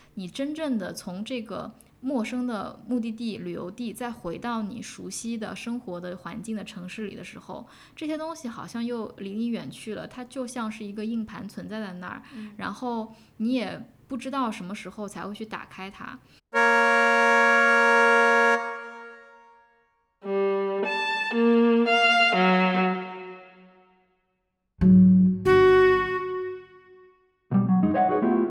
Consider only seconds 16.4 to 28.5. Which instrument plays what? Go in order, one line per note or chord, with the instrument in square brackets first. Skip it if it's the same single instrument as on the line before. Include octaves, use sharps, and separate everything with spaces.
[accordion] A#3 A#4 C#5
[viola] G3
A5
A#3
F5
F#3
[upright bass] G#2 F#3
[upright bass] G1 [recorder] F#4
[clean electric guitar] B1 G3
F#3
F#2 G#3 D#4
C5 C#5 D#5 E5 F#5
D#4 F#4 G#4 B4 C#5
A3 B3 E4 F4 G4